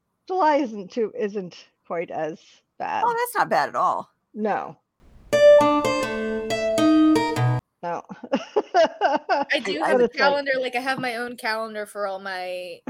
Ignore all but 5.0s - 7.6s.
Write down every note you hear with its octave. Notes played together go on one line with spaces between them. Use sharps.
D5
D4
C5
A3
E5
D#4
A#4
B2